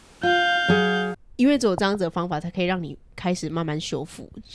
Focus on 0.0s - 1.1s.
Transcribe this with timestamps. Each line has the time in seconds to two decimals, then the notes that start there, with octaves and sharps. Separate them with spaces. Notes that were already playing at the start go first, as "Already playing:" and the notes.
0.23 F4 F5 G6
0.68 F#3 G#4 F#5